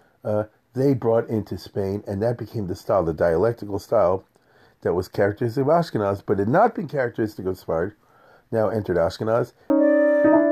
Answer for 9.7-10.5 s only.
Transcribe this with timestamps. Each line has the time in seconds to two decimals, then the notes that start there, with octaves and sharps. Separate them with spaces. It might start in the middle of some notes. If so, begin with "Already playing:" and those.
Already playing: C#4 D#4
9.78 D5
10.24 D#4
10.32 D4 E4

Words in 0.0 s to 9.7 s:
uh, they brought into Spain, and that became the style, the dialectical style that was characteristic of Ashkenaz, but had not been characteristic of Sfard. Now entered Ashkenaz,